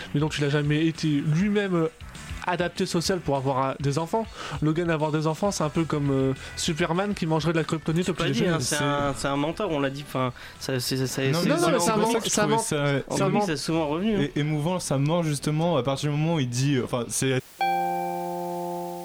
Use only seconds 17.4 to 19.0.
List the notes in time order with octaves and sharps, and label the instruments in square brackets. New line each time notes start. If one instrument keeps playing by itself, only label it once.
[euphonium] F3 [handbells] G5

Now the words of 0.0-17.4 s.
mais donc il a jamais été lui-même euh, adapté social pour avoir euh, des enfants. Logan avoir des enfants, c'est un peu comme euh, Superman qui mangerait de la kryptonite au pas petit hein, c'est un, mentor, on l'a dit. Enfin, ça, c'est, ça, Non, c'est- non, mais ça ment- je ça ment- ment. c'est souvent revenu. hein. É- émouvant, ça mange justement à partir du moment où il dit, enfin c'est à